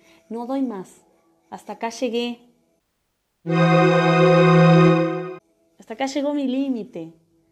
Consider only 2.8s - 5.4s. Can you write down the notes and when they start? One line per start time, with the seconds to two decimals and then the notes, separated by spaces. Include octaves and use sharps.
3.44 E3 F#4 C5 D#6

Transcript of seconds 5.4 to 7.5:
hasta acá llegó mi límite